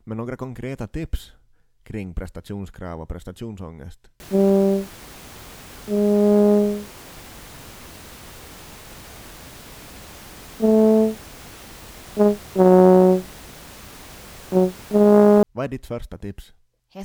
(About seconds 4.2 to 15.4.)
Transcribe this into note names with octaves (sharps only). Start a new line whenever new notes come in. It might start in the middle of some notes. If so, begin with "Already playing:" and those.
G3
G#3
A3
G#3
F#3
F#3
G#3